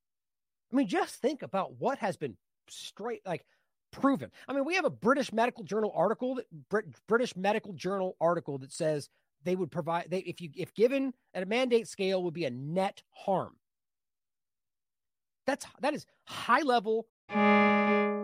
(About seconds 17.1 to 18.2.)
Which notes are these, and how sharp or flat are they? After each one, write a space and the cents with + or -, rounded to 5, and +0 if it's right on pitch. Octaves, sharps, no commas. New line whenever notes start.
G#3 +0 G#4 +0 D5 +0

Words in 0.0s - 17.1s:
I mean, just think about what has been straight like proven. I mean, we have a British Medical Journal article that Brit, British Medical Journal article that says they would provide they if you if given at a mandate scale would be a net harm. That's that is high level.